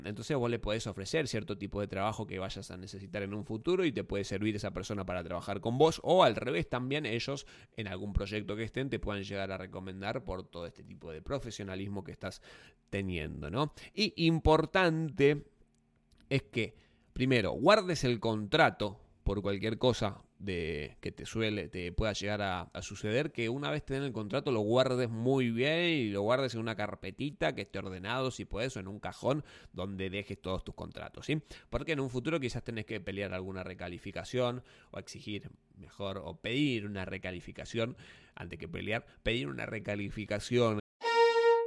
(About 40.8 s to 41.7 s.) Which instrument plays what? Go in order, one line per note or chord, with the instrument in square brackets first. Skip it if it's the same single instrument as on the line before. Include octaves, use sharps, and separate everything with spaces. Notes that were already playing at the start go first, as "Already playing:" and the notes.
[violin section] A#4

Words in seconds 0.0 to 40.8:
entonces vos le podés ofrecer cierto tipo de trabajo que vayas a necesitar en un futuro y te puede servir esa persona para trabajar con vos o al revés también ellos en algún proyecto que estén te puedan llegar a recomendar por todo este tipo de profesionalismo que estás teniendo, ¿no? Y importante es que, primero, guardes el contrato por cualquier cosa de que te suele, te pueda llegar a, suceder, que una vez te den el contrato lo guardes muy bien y lo guardes en una carpetita que esté ordenado, si puedes, o en un cajón donde dejes todos tus contratos, ¿sí? Porque en un futuro quizás tenés que pelear alguna recalificación o exigir mejor o pedir una recalificación antes que pelear, pedir una recalificación